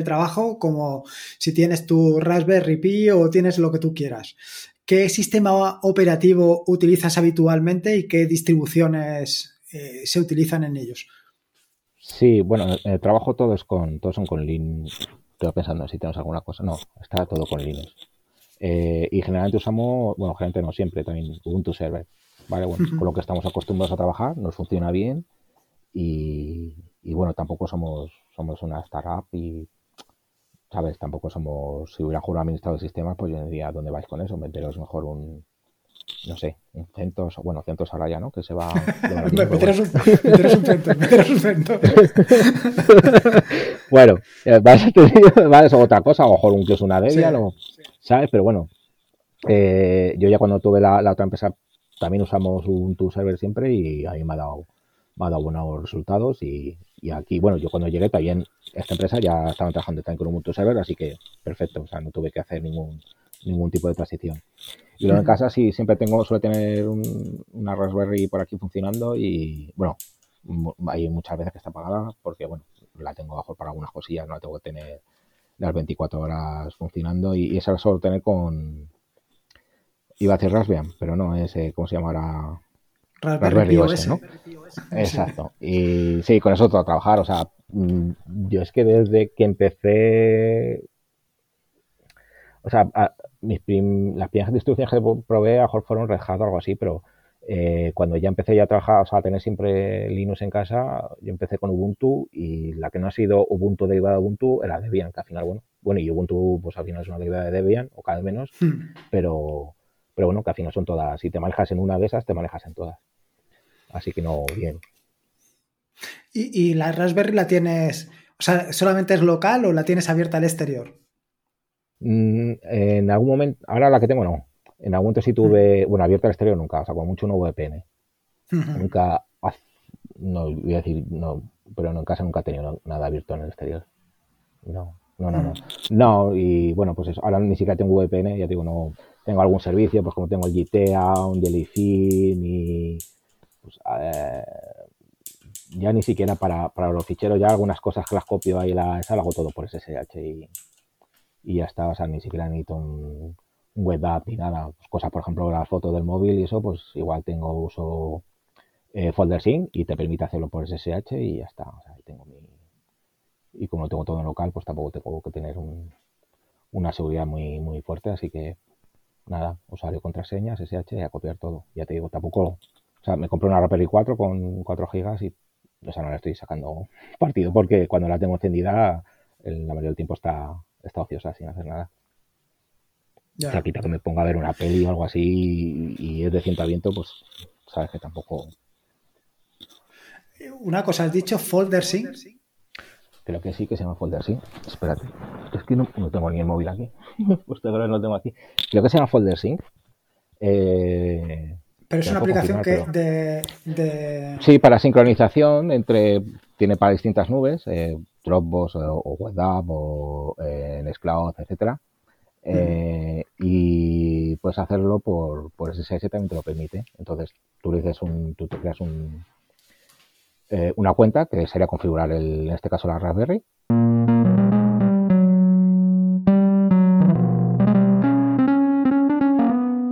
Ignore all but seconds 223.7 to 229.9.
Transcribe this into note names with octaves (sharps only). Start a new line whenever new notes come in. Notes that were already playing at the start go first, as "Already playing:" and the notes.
Already playing: A#2 A#3
A#3
F#3
G3
G#3
G3
F#3
G3
F#3
D#3
E3
B2 F3
G3
G#3
G3
C#4
C4
C#4
C4
C#4
D4
C#4
A#3
B3